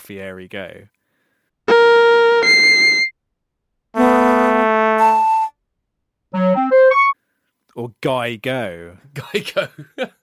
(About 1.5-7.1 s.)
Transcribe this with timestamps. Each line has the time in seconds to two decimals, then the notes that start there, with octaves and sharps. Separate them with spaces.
1.68 A#4
2.45 C7
3.97 A3 B3
4.99 A5
6.33 F#3
6.55 C4
6.71 C5
6.92 C#6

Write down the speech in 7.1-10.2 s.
or Guy Go, Guy Go.